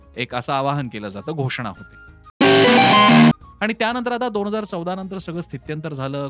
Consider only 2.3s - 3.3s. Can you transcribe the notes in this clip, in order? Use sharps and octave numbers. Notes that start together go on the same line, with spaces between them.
C#4 G4
A#3 B4
B1 G5
G#3 C6
D#3 A#3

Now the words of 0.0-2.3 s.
एक असं आवाहन केलं जातं घोषणा होते.